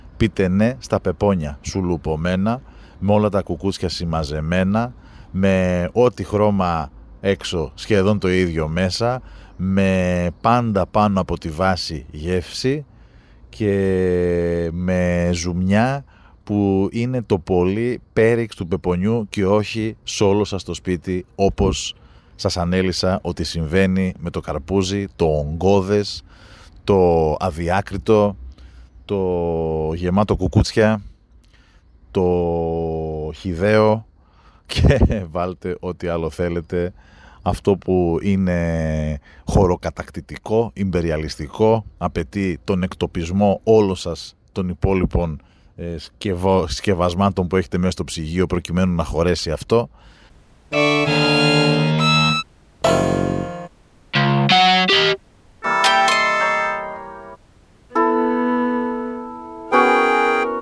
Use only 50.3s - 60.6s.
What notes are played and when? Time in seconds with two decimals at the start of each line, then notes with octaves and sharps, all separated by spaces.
50.74 D3 D5 E5 C#6
51.07 D#2 D3 D#3 G#5 F6
52.00 E6
52.84 F#1 D#3 F3 G3 E5
54.15 C#2
54.51 F#3 F#5
54.90 G4 D#5
55.64 E3 G3 A#3 A4
55.84 G4 G5
56.08 D#5 C6
56.40 C#5 G5 A#5
57.95 B3 E4 A4
59.72 B3 C#4 F#4 G#4 A#4 G5